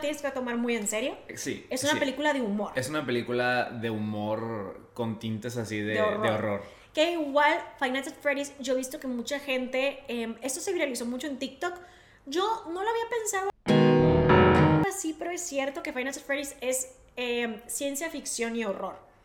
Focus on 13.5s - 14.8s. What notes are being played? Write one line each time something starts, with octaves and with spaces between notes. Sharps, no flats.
B2 D#3 G#3 G#5
D#1 E2
F1 G#2 F#3
D3 D#3 A#4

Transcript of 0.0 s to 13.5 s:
tienes que tomar muy en serio. Sí. Es una película de humor. Es una película de humor con tintes así de, horror. Que igual, Final Fantasy Freddy's, yo he visto que mucha gente, eh, esto se viralizó mucho en TikTok yo no lo había pensado